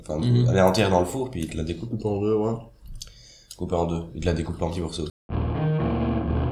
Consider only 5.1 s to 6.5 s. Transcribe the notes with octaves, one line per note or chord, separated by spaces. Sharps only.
D#1 A#1
D3 D#3
D2 A#2 E3
D#1 B1